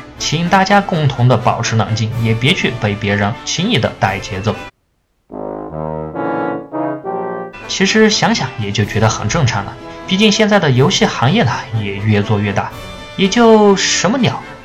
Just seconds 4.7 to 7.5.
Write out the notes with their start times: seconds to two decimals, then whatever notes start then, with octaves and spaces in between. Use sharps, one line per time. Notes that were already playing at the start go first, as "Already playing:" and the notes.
5.31 G#1
5.70 D#2
6.13 B1 A#2 D3 E3 F3 C#4
6.72 C#3 E3 D#4
7.04 A#1 F3 F#3 G4